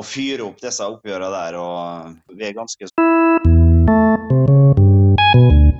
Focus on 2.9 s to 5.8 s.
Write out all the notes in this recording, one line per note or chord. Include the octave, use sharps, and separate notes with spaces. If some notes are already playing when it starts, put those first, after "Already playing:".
E4
E2
A3
C3
C#3
G2
G#5
B2
D2